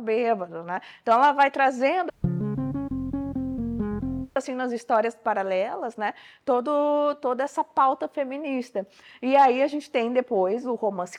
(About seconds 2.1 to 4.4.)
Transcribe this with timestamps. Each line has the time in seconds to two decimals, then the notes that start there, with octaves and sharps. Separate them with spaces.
2.24 C#3 F3
2.40 G#3
2.58 G#1 C4
2.74 C#4
2.91 F1 C4
3.13 C#4
3.24 F1
3.35 C4
3.57 F1 A#3
3.79 G#3
3.91 F1
4.02 C4